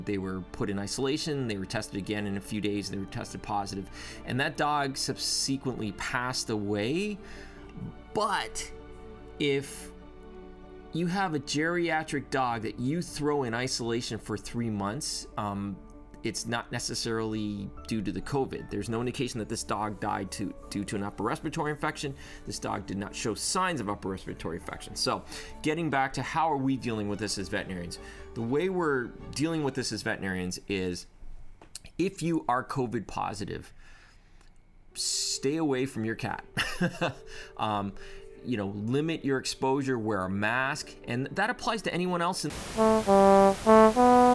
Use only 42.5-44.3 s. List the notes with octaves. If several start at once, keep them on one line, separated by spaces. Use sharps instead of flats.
A3
G3
A3
B3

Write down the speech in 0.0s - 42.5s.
They were put in isolation. They were tested again in a few days. They were tested positive, and that dog subsequently passed away. But if you have a geriatric dog that you throw in isolation for three months, um, it's not necessarily due to the COVID. There's no indication that this dog died to, due to an upper respiratory infection. This dog did not show signs of upper respiratory infection. So, getting back to how are we dealing with this as veterinarians? The way we're dealing with this as veterinarians is if you are COVID positive, stay away from your cat. um, you know, limit your exposure, wear a mask, and that applies to anyone else in